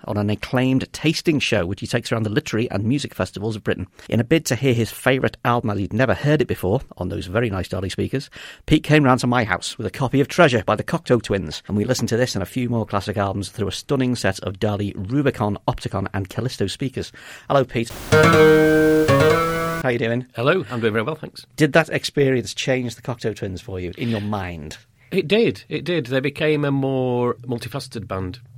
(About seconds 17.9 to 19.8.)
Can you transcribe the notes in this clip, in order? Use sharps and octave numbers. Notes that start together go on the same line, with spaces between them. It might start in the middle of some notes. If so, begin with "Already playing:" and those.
D#3
E3
D#3
C#3
D#3
E3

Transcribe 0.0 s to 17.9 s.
on an acclaimed tasting show, which he takes around the literary and music festivals of Britain. In a bid to hear his favourite album as he'd never heard it before on those very nice Dali speakers, Pete came round to my house with a copy of Treasure by the Cocteau Twins, and we listened to this and a few more classic albums through a stunning set of Dali Rubicon, Opticon, and Callisto speakers. Hello, Pete.